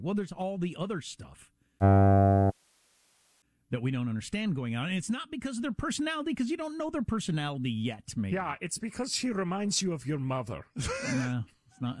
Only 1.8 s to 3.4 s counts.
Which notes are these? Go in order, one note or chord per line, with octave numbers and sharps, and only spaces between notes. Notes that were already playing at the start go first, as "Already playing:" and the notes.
Already playing: G2